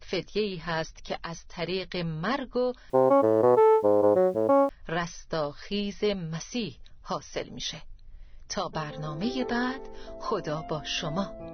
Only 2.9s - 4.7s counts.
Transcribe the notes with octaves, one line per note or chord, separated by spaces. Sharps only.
C3
C#4
A2
B2
A4
G#2
G#2
F#3
A2
C#4